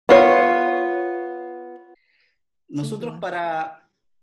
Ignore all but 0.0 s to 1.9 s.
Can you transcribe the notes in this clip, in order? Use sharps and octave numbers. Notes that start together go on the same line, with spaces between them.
B3 F4 C#5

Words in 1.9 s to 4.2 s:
nosotros para,